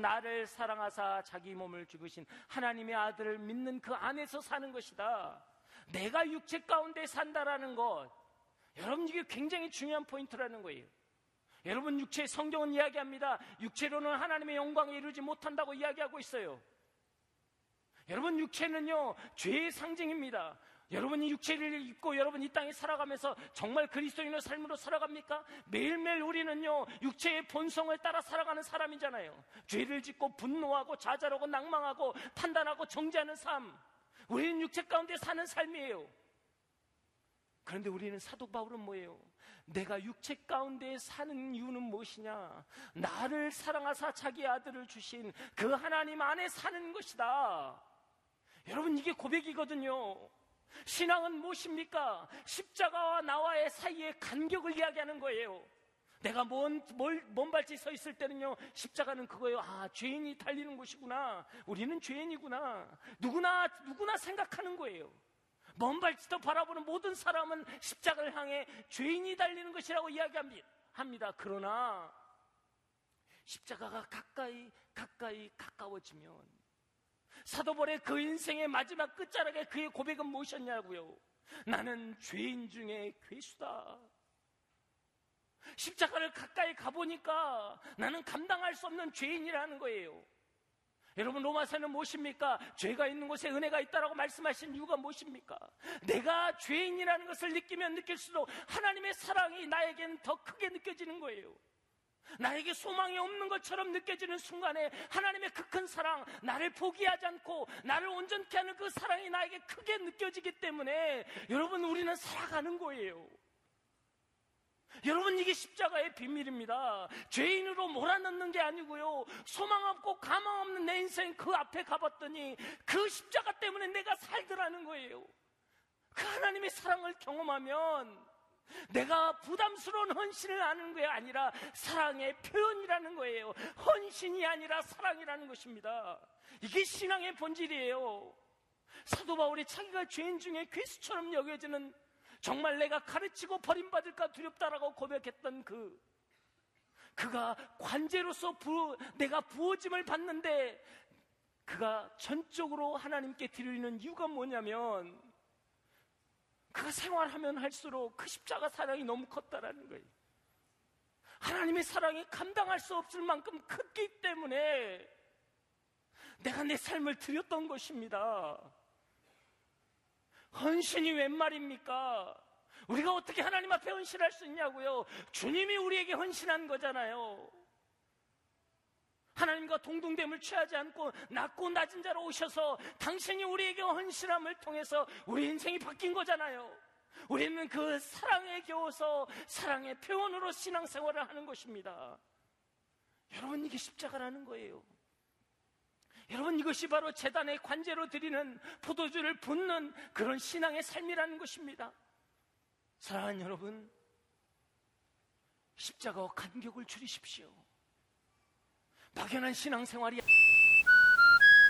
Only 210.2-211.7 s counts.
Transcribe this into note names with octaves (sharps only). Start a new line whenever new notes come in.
E7
F#6
F6
G#6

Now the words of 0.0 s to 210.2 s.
나를 사랑하사 자기 몸을 죽으신 하나님의 아들을 믿는 그 안에서 사는 것이다. 내가 육체 가운데 산다라는 것. 여러분 이게 굉장히 중요한 포인트라는 거예요. 여러분 육체 성경은 이야기합니다. 육체로는 하나님의 영광에 이르지 못한다고 이야기하고 있어요. 여러분 육체는요 죄의 상징입니다. 여러분이 육체를 입고 여러분 이 땅에 살아가면서 정말 그리스도인의 삶으로 살아갑니까? 매일매일 우리는요 육체의 본성을 따라 살아가는 사람이잖아요. 죄를 짓고 분노하고 좌절하고 낭망하고 판단하고 정죄하는 삶. 우리는 육체 가운데 사는 삶이에요. 그런데 우리는 사도 바울은 뭐예요? 내가 육체 가운데 사는 이유는 무엇이냐? 나를 사랑하사 자기 아들을 주신 그 하나님 안에 사는 것이다. 여러분 이게 고백이거든요. 신앙은 무엇입니까? 십자가와 나와의 사이의 간격을 이야기하는 거예요. 내가 먼, 멀, 먼 발치 서 있을 때는요, 십자가는 그거예요. 아, 죄인이 달리는 곳이구나. 우리는 죄인이구나. 누구나, 누구나 생각하는 거예요. 먼 발치도 바라보는 모든 사람은 십자가를 향해 죄인이 달리는 것이라고 이야기합니다. 그러나, 십자가가 가까이, 가까이 가까워지면, 사도벌의 그 인생의 마지막 끝자락에 그의 고백은 무엇이었냐고요? 나는 죄인 중에 괴수다. 십자가를 가까이 가보니까 나는 감당할 수 없는 죄인이라는 거예요. 여러분 로마서는 무엇입니까? 죄가 있는 곳에 은혜가 있다라고 말씀하신 이유가 무엇입니까? 내가 죄인이라는 것을 느끼면 느낄수록 하나님의 사랑이 나에겐 더 크게 느껴지는 거예요. 나에게 소망이 없는 것처럼 느껴지는 순간에 하나님의 그큰 사랑, 나를 포기하지 않고 나를 온전케 하는 그 사랑이 나에게 크게 느껴지기 때문에 여러분 우리는 살아가는 거예요. 여러분 이게 십자가의 비밀입니다. 죄인으로 몰아넣는 게 아니고요. 소망 없고 가망 없는 내 인생 그 앞에 가봤더니 그 십자가 때문에 내가 살더라는 거예요. 그 하나님의 사랑을 경험하면 내가 부담스러운 헌신을 하는 게 아니라 사랑의 표현이라는 거예요. 헌신이 아니라 사랑이라는 것입니다. 이게 신앙의 본질이에요. 사도 바울이 자기가 죄인 중에 괴수처럼 여겨지는 정말 내가 가르치고 버림받을까 두렵다라고 고백했던 그 그가 관제로서 부, 내가 부어짐을 받는데 그가 전적으로 하나님께 드리는 이유가 뭐냐면 그가 생활하면 할수록 그 십자가 사랑이 너무 컸다라는 거예요. 하나님의 사랑이 감당할 수 없을 만큼 크기 때문에 내가 내 삶을 드렸던 것입니다. 헌신이 웬 말입니까? 우리가 어떻게 하나님 앞에 헌신할 수 있냐고요? 주님이 우리에게 헌신한 거잖아요. 하나님과 동등됨을 취하지 않고 낮고 낮은 자로 오셔서 당신이 우리에게 헌신함을 통해서 우리 인생이 바뀐 거잖아요. 우리는 그 사랑에 겨워서 사랑의 표현으로 신앙생활을 하는 것입니다. 여러분 이게 십자가라는 거예요. 여러분 이것이 바로 재단의 관제로 드리는 포도주를 붓는 그런 신앙의 삶이라는 것입니다. 사랑하는 여러분, 십자가와 간격을 줄이십시오. 막연한 신앙생활이